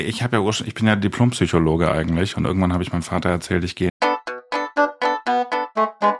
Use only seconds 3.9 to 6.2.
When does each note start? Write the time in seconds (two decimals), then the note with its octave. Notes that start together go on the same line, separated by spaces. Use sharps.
4.02 B3 D4 A4
4.27 B2
4.52 B3 D4 A4
4.77 B2 D4
5.02 B3 D4 A4
5.27 B2 B3
5.52 B3 D4 A4
5.77 G#3 A3
6.02 G#3 B3 D4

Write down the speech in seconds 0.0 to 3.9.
Ich habe ja ursprünglich, ich bin ja Diplompsychologe eigentlich und irgendwann habe ich meinem Vater erzählt, ich gehe